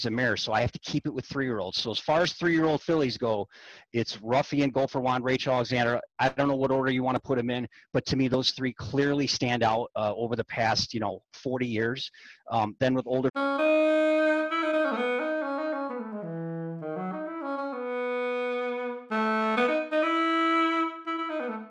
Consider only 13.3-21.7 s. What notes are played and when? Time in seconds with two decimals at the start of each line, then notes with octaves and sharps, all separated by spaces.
13.36 C#4
13.58 D#4
14.51 E4
14.63 D#4
14.73 D#4
14.85 C#4
14.92 A3
14.97 B3
15.20 D#4
15.43 C#4
15.59 D#4
15.73 C#4
15.89 B3
16.00 A3
16.12 G#3
16.23 E3
16.81 D#3
16.96 F#3
17.12 D#4
17.27 E4
17.42 C#4
17.57 C#4
17.73 B3
19.11 A3
19.57 B3
19.68 D#4
19.92 D#4
20.03 E4
21.06 E4
21.18 E4
21.30 D#4
21.40 B3
21.49 A3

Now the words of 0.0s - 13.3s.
and mares. So I have to keep it with three year olds. So as far as three year old fillies go, it's Ruffian, Go for Wand, Rachel Alexandra. I don't know what order you want to put them in, but to me, those three clearly stand out uh, over the past, you know, 40 years. Um, then with older